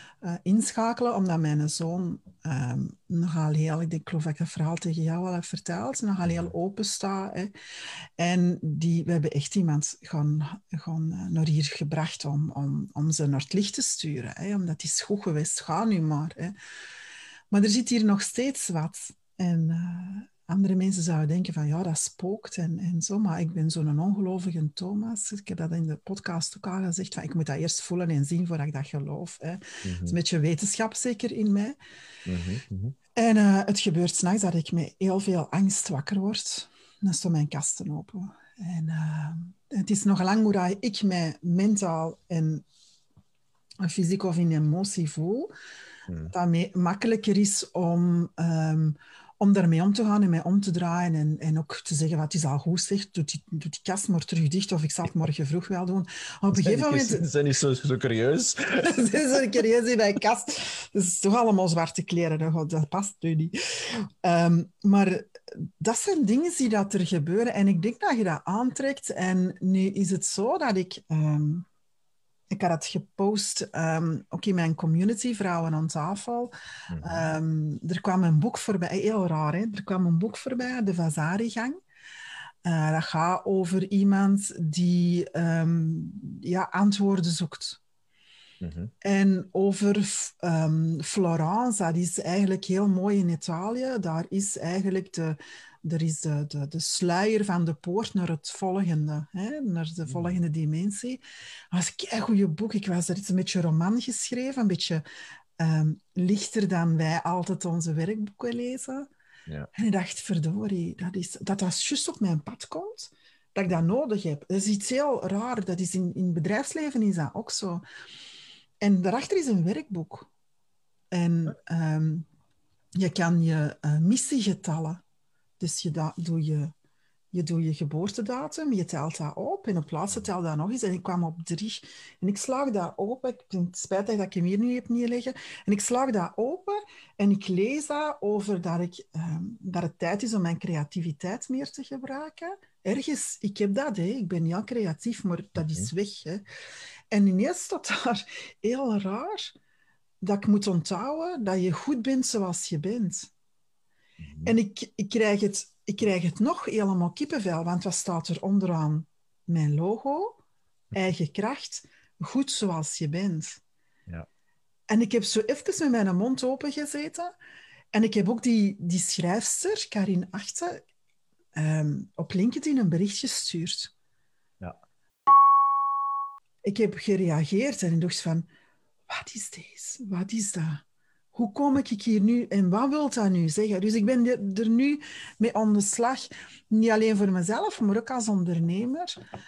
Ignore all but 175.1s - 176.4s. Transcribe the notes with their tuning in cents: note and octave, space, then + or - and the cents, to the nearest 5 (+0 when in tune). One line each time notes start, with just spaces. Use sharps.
G#5 +0 C#6 +0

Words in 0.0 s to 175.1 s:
uh, inschakelen, omdat mijn zoon um, nogal heel, ik, denk, geloof dat ik dat verhaal tegen jou al heb verteld, nogal heel open staat. Hè. En die, we hebben echt iemand gaan, gaan uh, naar hier gebracht om, om, om ze naar het licht te sturen. Hè, omdat die is goed geweest, ga nu maar. Hè. Maar er zit hier nog steeds wat. En uh, andere mensen zouden denken van ja, dat spookt en, en zo, maar ik ben zo'n ongelovige Thomas. Ik heb dat in de podcast ook al gezegd, van, ik moet dat eerst voelen en zien voordat ik dat geloof. Hè. Mm -hmm. Het is een beetje wetenschap zeker in mij. Mm -hmm. En uh, het gebeurt s'nachts dat ik met heel veel angst wakker word. Dan staan mijn kasten open. En uh, het is nog lang hoe ik mij mentaal en fysiek of in emotie voel. Mm. Dat makkelijker is om... Um, om daarmee om te gaan en mee om te draaien en, en ook te zeggen wat is al goed zegt, doet die, doet die kast maar terug dicht of ik zal het morgen vroeg wel doen. Op een gegeven moment... Ze zijn niet zo, zo curieus. Ze zijn zo curieus in mijn kast. Dat is toch allemaal zwarte kleren, dat past nu niet. Um, maar dat zijn dingen die dat er gebeuren en ik denk dat je dat aantrekt en nu is het zo dat ik... Um, ik had het gepost um, ook in mijn community, Vrouwen aan tafel. Um, er kwam een boek voorbij, heel raar, hè? er kwam een boek voorbij, De Vasari-gang. Uh, dat gaat over iemand die um, ja, antwoorden zoekt. Mm -hmm. En over Florence, dat is eigenlijk heel mooi in Italië. Daar is eigenlijk de, er is de, de, de sluier van de poort naar het volgende, hè, naar de volgende dimensie. Dat was een goede boek. Ik was er iets een beetje roman geschreven, een beetje um, lichter dan wij altijd onze werkboeken lezen. Ja. En ik dacht, verdorie, dat is, dat dat juist op mijn pad komt, dat ik dat nodig heb. Dat is iets heel raar. Dat is in, in het bedrijfsleven is dat ook zo. En daarachter is een werkboek. En um, je kan je uh, missiegetallen dus je da doe je, je doet je geboortedatum, je telt dat op en op laatste tel dat nog eens. En ik kwam op drie. En ik slag dat open. Ik ben spijtig dat ik hem hier nu heb neerleggen. En ik slag dat open en ik lees dat over dat, ik, um, dat het tijd is om mijn creativiteit meer te gebruiken. Ergens, ik heb dat, hè. ik ben heel creatief, maar dat is mhm. weg. Hè. En ineens staat daar heel raar dat ik moet onthouden dat je goed bent zoals je bent. En ik, ik, krijg het, ik krijg het nog helemaal kippenvel, want wat staat er onderaan? Mijn logo, eigen kracht, goed zoals je bent. Ja. En ik heb zo even met mijn mond open gezeten. En ik heb ook die, die schrijfster, Karin Achte, um, op LinkedIn een bericht gestuurd. Ja.